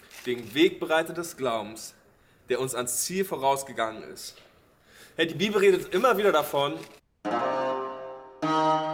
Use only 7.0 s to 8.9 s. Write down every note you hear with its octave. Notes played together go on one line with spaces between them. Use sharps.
G#2
A#2
C3
D#3